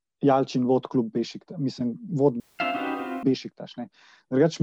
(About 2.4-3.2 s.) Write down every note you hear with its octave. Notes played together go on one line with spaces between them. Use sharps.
C4 D4 F4 E5 F5
C#4 D#4 F#4 G4 B4
C4 F4